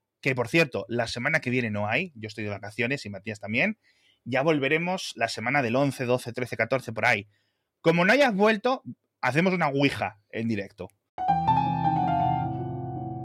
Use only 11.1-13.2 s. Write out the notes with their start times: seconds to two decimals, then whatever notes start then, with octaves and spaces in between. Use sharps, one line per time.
11.18 F#5
11.28 E2 G5
11.47 C3 A5
11.56 G#5
11.66 E2
11.84 D#3 G5
11.96 F#5
12.03 E2 F5
12.20 C3 F#5
12.40 A2
12.58 F3
12.77 F3
12.95 A2